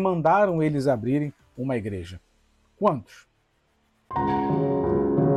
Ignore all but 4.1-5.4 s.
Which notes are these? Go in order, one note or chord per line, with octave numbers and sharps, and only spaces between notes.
C6
C#2 F#5 A#5
C#3 F#3
C#2
C#3 F#3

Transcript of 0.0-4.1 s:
mandaram eles abrirem uma igreja. Quantos?